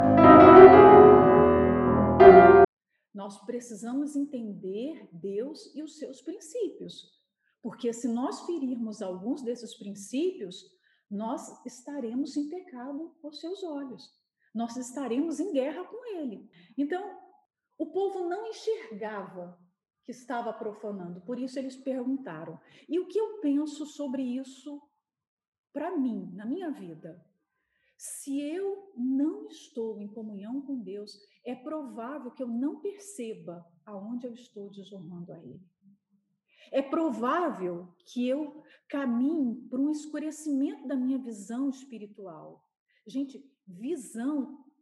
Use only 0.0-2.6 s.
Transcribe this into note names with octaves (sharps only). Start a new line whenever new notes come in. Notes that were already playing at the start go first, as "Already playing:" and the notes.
Already playing: G#1
E4
F1 D#4 F4
E4 F#4
F1 F4 G4
F#4 G#4
E2
E2
E1
E1
F#3 F4 G4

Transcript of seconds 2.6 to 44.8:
Nós precisamos entender Deus e os seus princípios. Porque se nós ferirmos alguns desses princípios, nós estaremos em pecado aos seus olhos. Nós estaremos em guerra com ele. Então, o povo não enxergava que estava profanando, por isso eles perguntaram. E o que eu penso sobre isso para mim, na minha vida? Se eu não estou em comunhão com Deus, é provável que eu não perceba aonde eu estou desonrando a Ele é provável que eu caminhe para um escurecimento da minha visão espiritual. Gente, visão